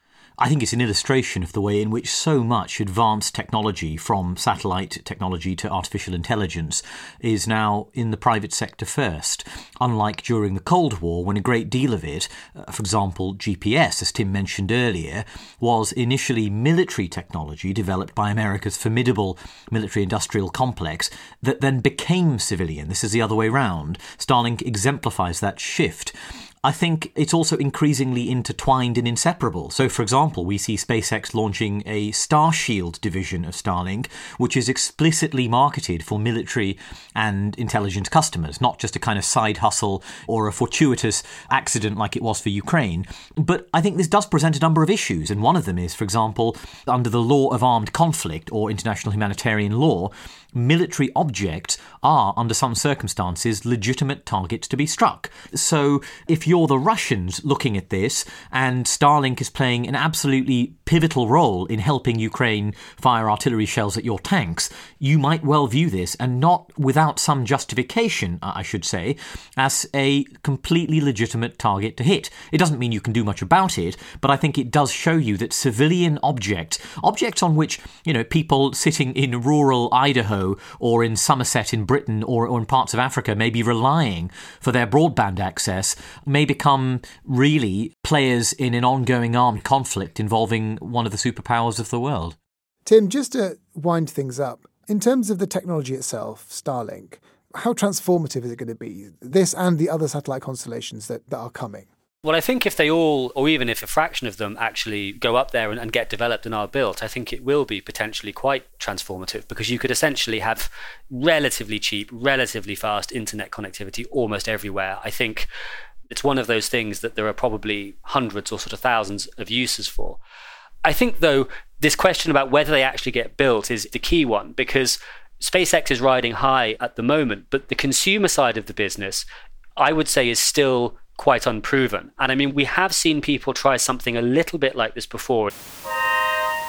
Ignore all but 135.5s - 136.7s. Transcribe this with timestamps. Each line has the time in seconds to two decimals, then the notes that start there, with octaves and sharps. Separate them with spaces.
135.85 C5 D#5 A#5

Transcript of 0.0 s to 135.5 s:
I think it's an illustration of the way in which so much advanced technology, from satellite technology to artificial intelligence, is now in the private sector first. Unlike during the Cold War, when a great deal of it, uh, for example, GPS, as Tim mentioned earlier, was initially military technology developed by America's formidable military industrial complex that then became civilian. This is the other way round. Starlink exemplifies that shift. I think it's also increasingly intertwined and inseparable. So, for example, we see SpaceX launching a Starshield division of Starlink, which is explicitly marketed for military and intelligence customers, not just a kind of side hustle or a fortuitous accident like it was for Ukraine. But I think this does present a number of issues, and one of them is, for example, under the law of armed conflict or international humanitarian law, military objects are, under some circumstances, legitimate targets to be struck. So, if you're the Russians looking at this, and Starlink is playing an absolutely pivotal role in helping Ukraine fire artillery shells at your tanks, you might well view this, and not without some justification, I should say, as a completely legitimate target to hit. It doesn't mean you can do much about it, but I think it does show you that civilian objects, objects on which, you know, people sitting in rural Idaho or in Somerset in Britain or, or in parts of Africa may be relying for their broadband access may become really players in an ongoing armed conflict involving one of the superpowers of the world. Tim, just to wind things up, in terms of the technology itself, Starlink, how transformative is it going to be? This and the other satellite constellations that, that are coming? Well, I think if they all, or even if a fraction of them actually go up there and, and, get developed and are built, I think it will be potentially quite transformative because you could essentially have relatively cheap, relatively fast internet connectivity almost everywhere. I think it's one of those things that there are probably hundreds or sort of thousands of uses for. I think, though, this question about whether they actually get built is the key one because SpaceX is riding high at the moment, but the consumer side of the business, I would say, is still quite unproven. And I mean, we have seen people try something a little bit like this before